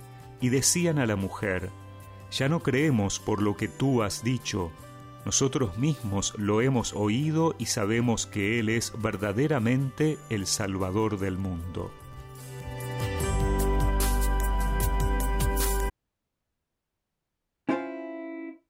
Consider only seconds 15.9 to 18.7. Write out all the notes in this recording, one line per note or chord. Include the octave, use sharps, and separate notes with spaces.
C#4 E4 F4 C5 F5 G#5